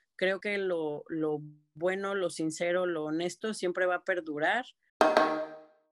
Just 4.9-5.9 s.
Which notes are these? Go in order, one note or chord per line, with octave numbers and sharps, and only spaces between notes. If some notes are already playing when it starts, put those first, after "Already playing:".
D#3
D#3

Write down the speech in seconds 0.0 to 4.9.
creo que lo, lo bueno, lo sincero, lo honesto siempre va a perdurar